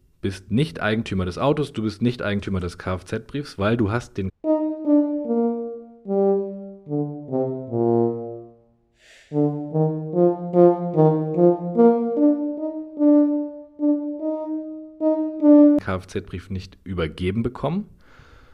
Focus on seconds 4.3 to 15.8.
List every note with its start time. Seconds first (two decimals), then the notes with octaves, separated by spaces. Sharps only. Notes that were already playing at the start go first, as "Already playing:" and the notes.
4.45 D#4
4.85 D4
5.26 A#3
6.07 G3
6.88 D3
7.29 C3
7.70 A#2
9.32 D3
9.73 D#3
10.14 F3
10.54 F3
10.95 D#3
11.36 F3
11.76 A#3
12.17 D4
12.58 D#4
12.98 D4
13.80 D4
14.20 D#4
15.01 D#4
15.42 D4